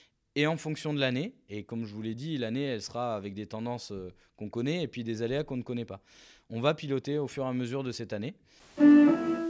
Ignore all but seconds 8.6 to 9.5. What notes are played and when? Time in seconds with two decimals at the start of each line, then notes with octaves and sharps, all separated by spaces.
8.79 D4
9.07 E4